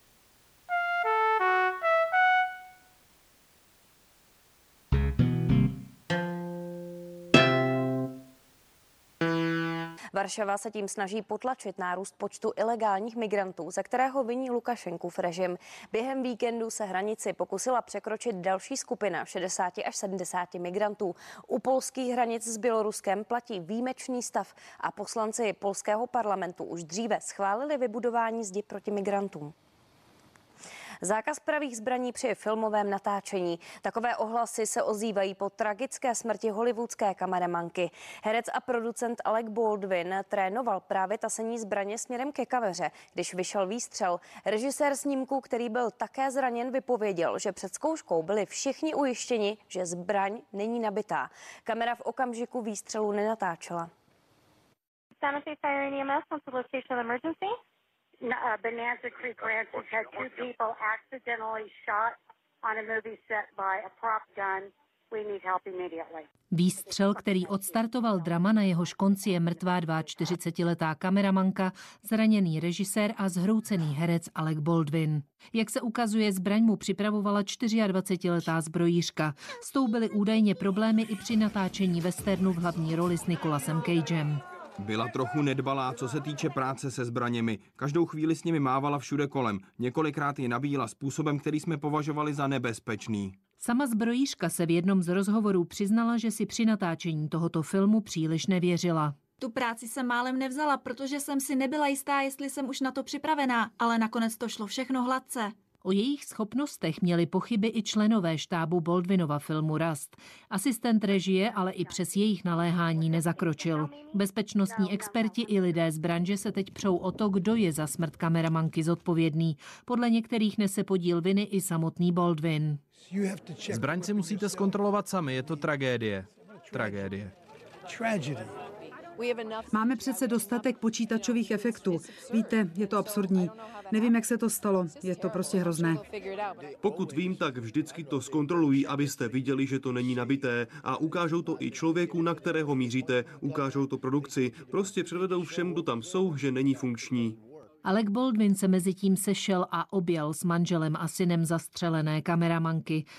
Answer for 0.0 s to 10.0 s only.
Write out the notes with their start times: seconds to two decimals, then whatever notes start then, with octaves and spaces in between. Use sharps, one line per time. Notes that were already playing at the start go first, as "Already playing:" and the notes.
0.70 F5
1.04 A4
1.40 F#4
1.83 E5
2.13 F#5
4.92 C#2 C#3
5.19 B2 E3 F#3 B3
5.48 G#1 C3 G3 A#3
6.10 F3
7.34 C3 F4 E5
9.21 E3